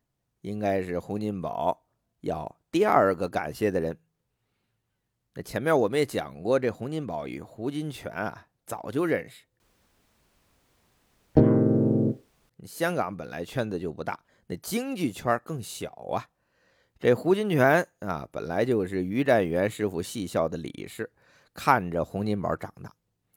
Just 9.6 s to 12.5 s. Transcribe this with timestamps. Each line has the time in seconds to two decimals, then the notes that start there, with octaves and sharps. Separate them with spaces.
11.37 A2 C3 D#3